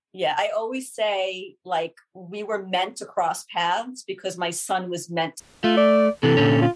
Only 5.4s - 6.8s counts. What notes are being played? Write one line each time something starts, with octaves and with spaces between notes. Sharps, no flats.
A3 F4
D5
C3 E3 A4
A#2 D3 C#4
F4